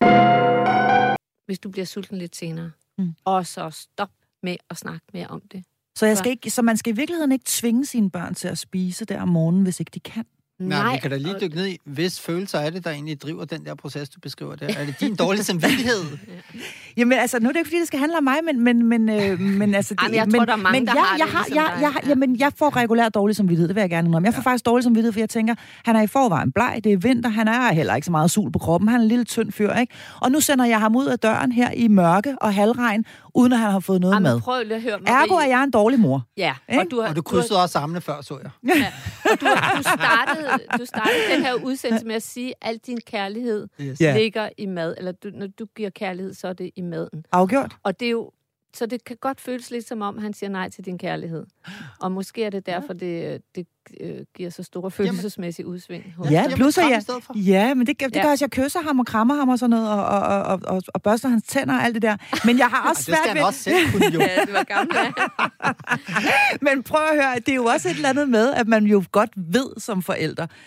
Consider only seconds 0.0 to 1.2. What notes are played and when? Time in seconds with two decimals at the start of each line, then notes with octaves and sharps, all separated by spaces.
0.01 C3 E3 G#3 B3 F5
0.66 F#5
0.89 G5